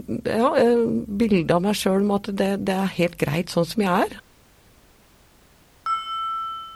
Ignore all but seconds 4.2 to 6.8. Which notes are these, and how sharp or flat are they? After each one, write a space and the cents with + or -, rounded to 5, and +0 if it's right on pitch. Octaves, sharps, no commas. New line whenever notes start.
E6 +15